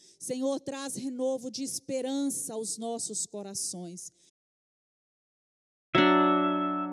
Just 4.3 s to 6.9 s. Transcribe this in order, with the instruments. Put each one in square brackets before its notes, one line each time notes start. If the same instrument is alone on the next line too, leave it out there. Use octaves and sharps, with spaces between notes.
[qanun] F#3 D4 [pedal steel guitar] E5